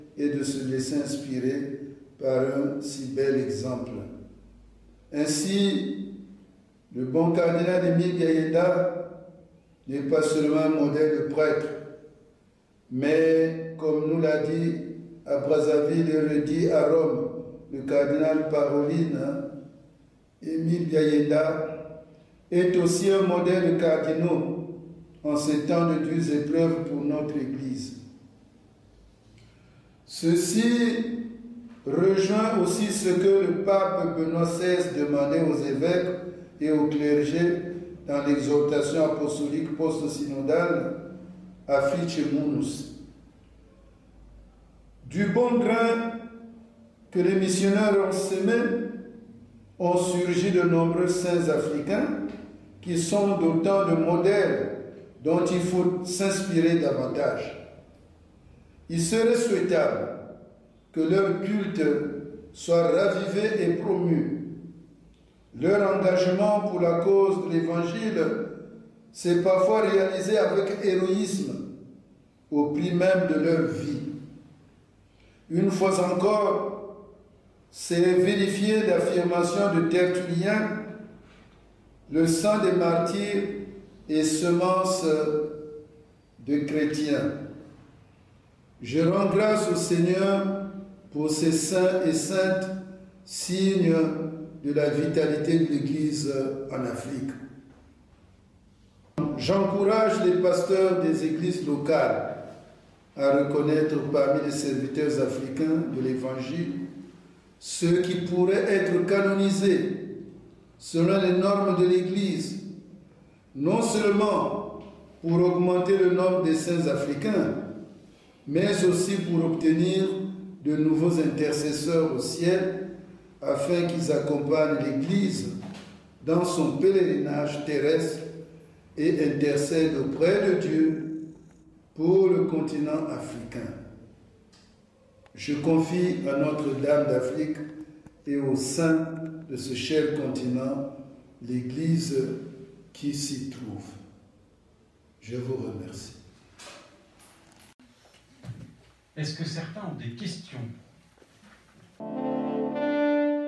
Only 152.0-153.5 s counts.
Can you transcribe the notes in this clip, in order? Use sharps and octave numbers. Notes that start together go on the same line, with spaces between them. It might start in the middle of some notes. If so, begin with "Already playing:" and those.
Already playing: F2 D3 A3
C4
C4
D4